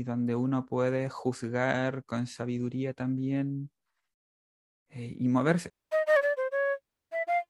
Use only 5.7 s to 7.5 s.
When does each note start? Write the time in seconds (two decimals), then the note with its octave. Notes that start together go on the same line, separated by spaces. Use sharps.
5.92 D#5
6.07 D#5
6.16 C#5
6.22 D5
6.37 C5
6.52 C#5
7.12 E5
7.27 F5